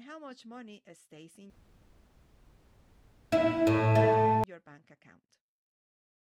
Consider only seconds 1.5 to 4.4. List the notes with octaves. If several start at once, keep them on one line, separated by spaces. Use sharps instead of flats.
E4
A2
A3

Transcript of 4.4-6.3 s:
your bank account.